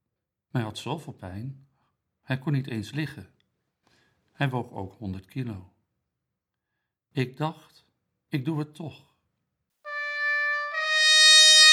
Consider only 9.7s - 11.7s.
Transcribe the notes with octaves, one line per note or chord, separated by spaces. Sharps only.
D5
D#5